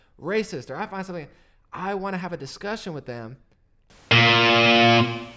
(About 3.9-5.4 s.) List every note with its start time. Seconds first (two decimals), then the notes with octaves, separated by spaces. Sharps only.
4.12 A#2